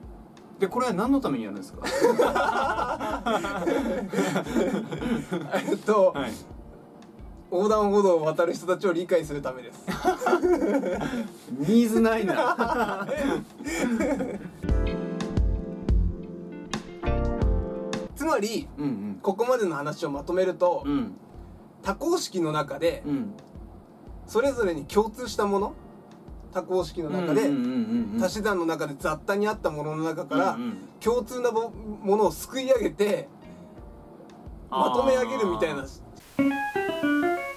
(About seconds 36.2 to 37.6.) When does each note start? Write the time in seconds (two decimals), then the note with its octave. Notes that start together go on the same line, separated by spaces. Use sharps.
36.39 C#4
36.51 G#5
36.76 G4
36.89 E4
37.03 D4
37.23 F4
37.37 C#5